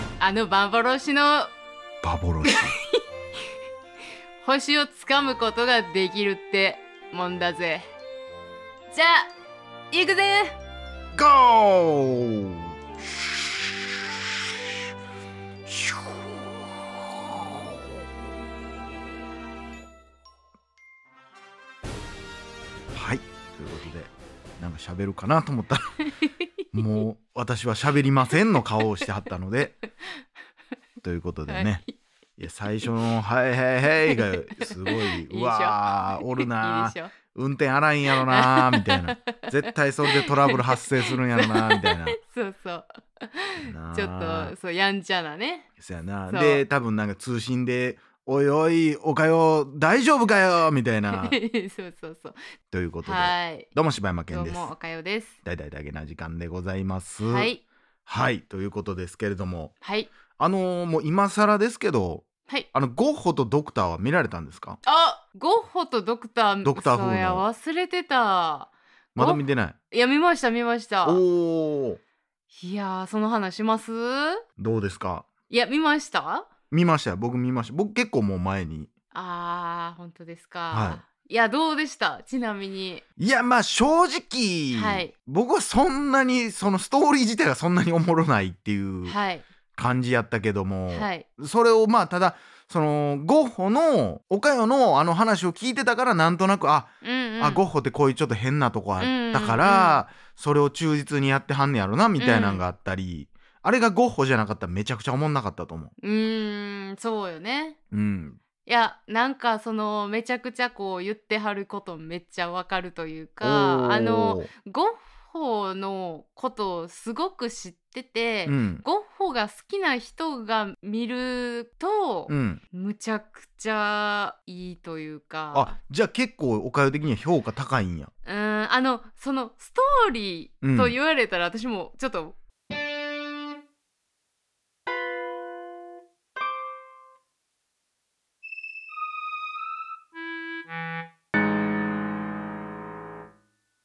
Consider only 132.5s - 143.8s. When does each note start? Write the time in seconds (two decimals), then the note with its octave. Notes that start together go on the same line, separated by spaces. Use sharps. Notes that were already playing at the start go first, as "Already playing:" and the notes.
132.71 D4
134.87 F4 B4 B5
136.36 C5 D6
138.42 E7
138.89 D#6
139.54 E6
140.14 E4
140.67 E3
141.34 A1 G#3 D#4 F#6 A6 C#7